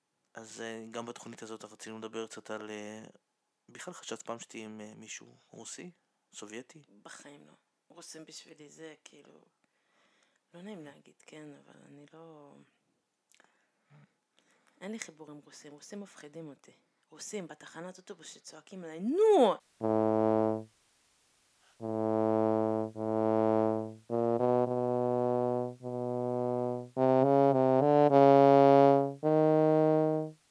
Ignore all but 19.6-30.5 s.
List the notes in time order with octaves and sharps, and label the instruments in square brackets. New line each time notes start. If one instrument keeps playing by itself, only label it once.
[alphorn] A2
A2
A2
A#2
B2
B2
B2
C3
C#3
C3
D3
C#3
D#3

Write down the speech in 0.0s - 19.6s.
אז אה, גם בתוכנית הזאת רצינו לדבר קצת על... אה, בכלל חשבת פעם שתהיי עם אה, מישהו רוסי? סובייטי? בחיים לא. רוסים בשבילי זה כאילו... לא נעים להגיד, כן, אבל אני לא... אין לי חיבור עם רוסים, רוסים מפחידים אותי. רוסים בתחנת אוטובוס שצועקים עליי, נו!